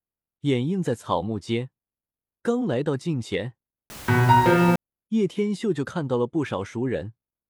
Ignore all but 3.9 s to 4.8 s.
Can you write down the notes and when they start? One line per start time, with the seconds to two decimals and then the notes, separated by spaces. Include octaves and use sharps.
4.08 B2
4.29 A#5
4.46 F3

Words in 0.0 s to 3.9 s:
掩映在草木间。刚来到近前。